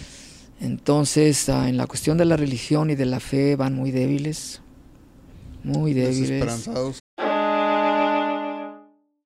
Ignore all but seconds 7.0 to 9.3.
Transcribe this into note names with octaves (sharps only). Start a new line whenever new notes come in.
G#3 D4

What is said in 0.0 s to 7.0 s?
Entonces, ah, en la cuestión de la religión y de la fe van muy débiles, muy débiles. Desesperanzados